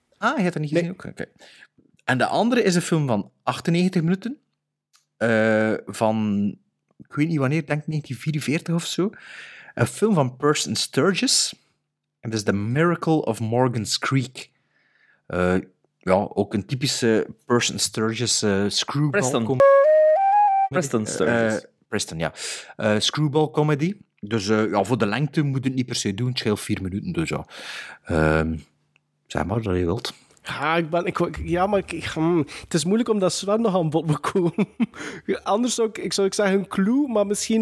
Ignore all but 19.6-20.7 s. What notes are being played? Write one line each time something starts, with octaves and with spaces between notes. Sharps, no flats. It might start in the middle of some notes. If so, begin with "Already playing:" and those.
Already playing: C#5
D#5
G5
G#5
G5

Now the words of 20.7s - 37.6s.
Preston Sturgis. Eh, Preston, ja. Eh, screwball comedy. Dus eh, ja, voor de lengte moet het niet per se doen. Het scheelt vier minuten, dus ja. Ehm, zeg maar dat je wilt. Ja, ik ben, ik, ja maar ik, hm, het is moeilijk omdat Sven nog aan bod moet komen. Anders zou ik, ik, zou ik zeggen een clue, maar misschien...